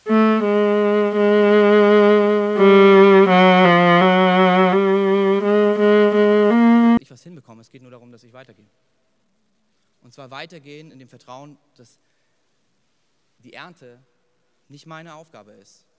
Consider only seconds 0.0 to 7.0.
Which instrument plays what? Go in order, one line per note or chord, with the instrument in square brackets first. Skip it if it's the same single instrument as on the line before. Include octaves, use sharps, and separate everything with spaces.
[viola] A3
G#3
G#3
G3
F#3
F3
F#3
G3
G#3
G#3
G#3
A#3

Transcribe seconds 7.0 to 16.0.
ich was hinbekomme, es geht nur darum, dass ich weitergehe. Und zwar weitergehen in dem Vertrauen, dass die Ernte nicht meine Aufgabe ist.